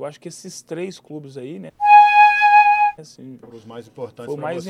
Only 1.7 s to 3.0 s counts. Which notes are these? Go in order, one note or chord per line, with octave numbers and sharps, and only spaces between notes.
G#5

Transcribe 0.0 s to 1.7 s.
Eu acho que esses três clubes aí, né?